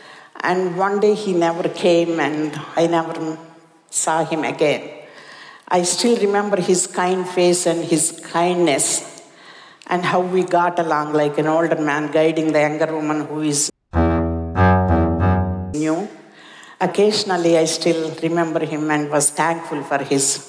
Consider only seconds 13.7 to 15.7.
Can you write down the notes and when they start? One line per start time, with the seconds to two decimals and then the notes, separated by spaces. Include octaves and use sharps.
13.93 E2
14.56 F#2
14.88 E2
15.20 F#2